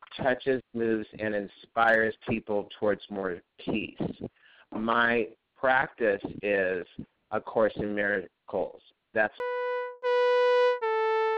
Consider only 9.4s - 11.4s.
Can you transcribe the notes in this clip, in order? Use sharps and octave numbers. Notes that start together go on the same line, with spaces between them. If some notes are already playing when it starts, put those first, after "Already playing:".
Already playing: B4
B4
A4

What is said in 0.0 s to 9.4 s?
touches, moves, and inspires people towards more peace. My practice is A Course in Miracles. That's